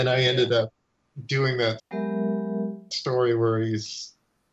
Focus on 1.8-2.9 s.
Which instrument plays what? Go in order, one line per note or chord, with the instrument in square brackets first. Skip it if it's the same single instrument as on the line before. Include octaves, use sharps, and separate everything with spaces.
[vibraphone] F#3 G#3 B3 G4 A#4 E5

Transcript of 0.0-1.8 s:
then I ended up doing that